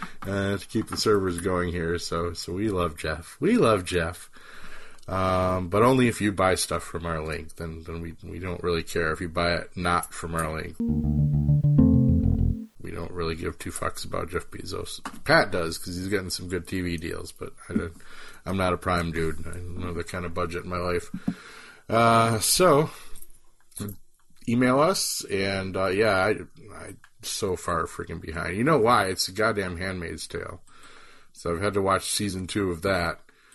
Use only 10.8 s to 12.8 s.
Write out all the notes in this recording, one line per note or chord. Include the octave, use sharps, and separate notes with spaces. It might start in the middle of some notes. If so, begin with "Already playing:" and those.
Already playing: A#3
D2
D2
D3
D2
D3
D3
E2 A3 C4
C3
E2
E1
E1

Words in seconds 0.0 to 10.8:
uh, to keep the servers going here. So, so we love Jeff. We love Jeff. Um, but only if you buy stuff from our link. Then, then we we don't really care if you buy it not from our link.